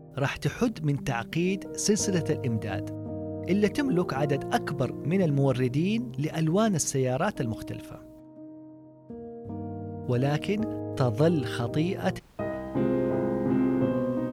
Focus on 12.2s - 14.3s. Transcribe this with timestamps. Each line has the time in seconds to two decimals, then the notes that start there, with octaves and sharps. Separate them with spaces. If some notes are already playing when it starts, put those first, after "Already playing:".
12.39 C2 D#5
12.75 C3 F3 G#3 C4
13.10 C2
13.46 C3 F3 G#3 C4
13.81 B2 C5
14.17 D#4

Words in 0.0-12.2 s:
راح تحد من تعقيد سلسلة الإمداد اللي تملك عدد أكبر من الموردين لألوان السيارات المختلفة. ولكن تظل خطيئة